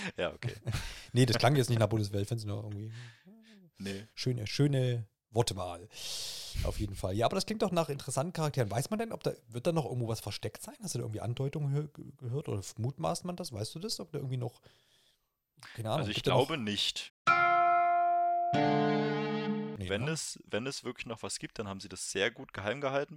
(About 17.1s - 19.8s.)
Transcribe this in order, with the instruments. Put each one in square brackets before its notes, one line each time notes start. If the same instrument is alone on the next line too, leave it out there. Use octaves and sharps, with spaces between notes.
[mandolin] F4 [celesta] E6 F6 D7
[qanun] D3 D4 [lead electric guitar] G#3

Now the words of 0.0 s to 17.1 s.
Ja, okay. nee, das klang jetzt nicht nach Bundeswehr, ich finde es nur irgendwie. Nee. Schöne, schöne Wortwahl. Auf jeden Fall. Ja, aber das klingt doch nach interessanten Charakteren. Weiß man denn, ob da, wird da noch irgendwo was versteckt sein? Hast du da irgendwie Andeutungen gehört oder mutmaßt man das? Weißt du das? Ob da irgendwie noch keine Ahnung. Also ich glaube nicht.